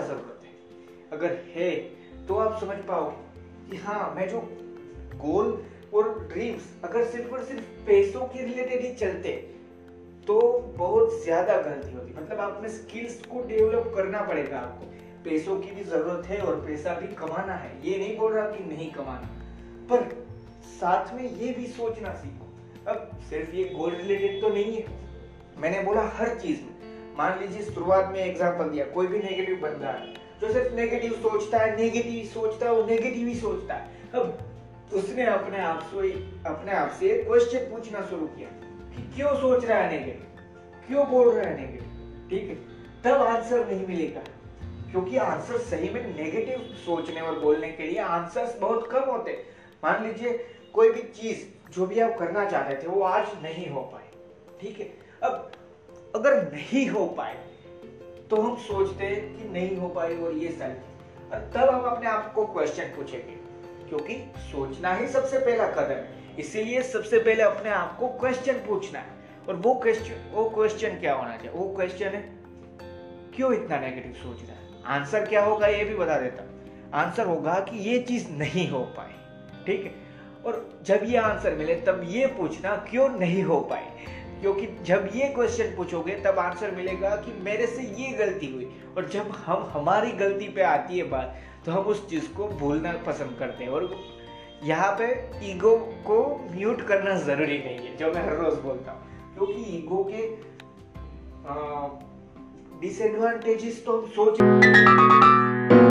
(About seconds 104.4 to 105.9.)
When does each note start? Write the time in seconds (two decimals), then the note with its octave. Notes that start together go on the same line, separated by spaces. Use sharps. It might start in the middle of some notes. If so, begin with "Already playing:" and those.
Already playing: B2 G#3 B3
104.62 A6 B6
104.74 G#6 A#6
104.86 D6 E6
104.98 C#6 D#6
105.10 C#6 D#6
105.22 D6 E6
105.70 A#2 F#3 B3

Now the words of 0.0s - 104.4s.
ज़रूरत है? अगर है तो आप समझ पाओगे कि हाँ मैं जो गोल और ड्रीम्स अगर सिर्फ़ और सिर्फ़ पैसों के रिलेटेड ही चलते तो बहुत ज़्यादा गलती होती। मतलब आप में स्किल्स को डेवलप करना पड़ेगा आपको। पैसों की भी ज़रूरत है और पैसा भी कमाना है। ये नहीं बोल रहा कि नहीं कमाना। पर साथ में ये भी सोचना सीखो। अब सिर्फ़ ये गोल रिलेटेड तो नहीं है। मैंने बोला हर चीज़ में। मान लीजिए शुरुआत में एग्ज़ाम्पल दिया, कोई भी नेगेटिव बंदा है, जो सिर्फ़ नेगेटिव सोचता है नेगेटिव सोचता है, वो नेगेटिव ही सोचता है। अब उसने अपने आप से, अपने आप से क्वेश्चन पूछना शुरू किया कि क्यों सोच रहा है नेगेटिव क्यों बोल रहा है नेगेटिव ठीक है? तब आंसर नहीं मिलेगा, क्योंकि आंसर सही में नेगेटिव सोचने और बोलने के लिए आंसर्स बहुत कम होते मान लीजिए कोई भी चीज़, जो भी आप करना चाहते थे, वो आज नहीं हो पाए ठीक है? अब अगर नहीं हो पाए तो हम सोचते हैं कि नहीं हो पाए और ये सही और तब हम अपने आप को क्वेश्चन पूछेंगे, क्योंकि सोचना ही सबसे पहला कदम है। इसीलिए सबसे पहले अपने आप को क्वेश्चन पूछना है। और वो क्वेश्चन वो क्वेश्चन क्या होना चाहिए? वो क्वेश्चन है, क्यों इतना नेगेटिव सोच रहा है? आंसर क्या होगा ये भी बता देता आंसर होगा कि ये चीज़ नहीं हो पाई। ठीक है? और जब ये आंसर मिले, तब ये पूछना, क्यों नहीं हो पाए क्योंकि जब ये क्वेश्चन पूछोगे, तब आंसर मिलेगा कि मेरे से ये गलती हुई। और जब हम, हमारी गलती पे आती है बात तो हम उस चीज़ को भूलना पसंद करते हैं। और यहाँ पे ईगो को म्यूट करना ज़रूरी नहीं है, जो मैं हर रोज़ बोलता हूँ। क्योंकि ईगो के डिसएडवांटेजेस तो हम सोच